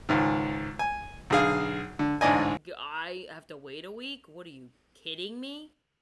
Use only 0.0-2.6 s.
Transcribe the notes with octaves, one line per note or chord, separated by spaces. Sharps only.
C#2 G#2 D#3
G#5
B1 D3 G#4 F5
D3
A1 G#2 D3 D5 D#5 G#5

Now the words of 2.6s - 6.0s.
I have to wait a week what are you kidding me